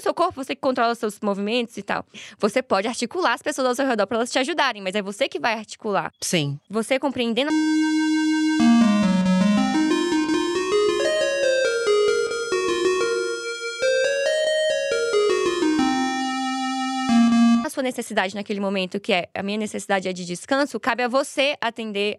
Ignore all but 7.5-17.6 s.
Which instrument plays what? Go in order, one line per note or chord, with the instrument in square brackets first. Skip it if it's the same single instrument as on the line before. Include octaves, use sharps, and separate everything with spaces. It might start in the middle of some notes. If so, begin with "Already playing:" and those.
Already playing: [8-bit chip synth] D#4
A#3
G#3
F#3
F#3
G#3
C4
D#4
F4
D#4
D#4
F4
F#4
G#4
F4
C#5
D#5
C#5
C5
A#4
G#4
A#4
A#4
F#4
F4
F#4
A#4
C5
C#5
D#5
D#5
C#5
A#4
G#4
F#4
F4
D#4
C4
A#3
A#3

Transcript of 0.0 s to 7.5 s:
seu corpo, você que controla seus movimentos e tal. Você pode articular as pessoas ao seu redor para elas te ajudarem, mas é você que vai articular. Sim. Você compreendendo